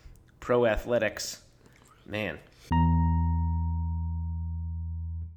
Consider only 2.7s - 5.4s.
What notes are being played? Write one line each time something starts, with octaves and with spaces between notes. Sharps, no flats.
E2 A#5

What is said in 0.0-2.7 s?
pro athletics, man,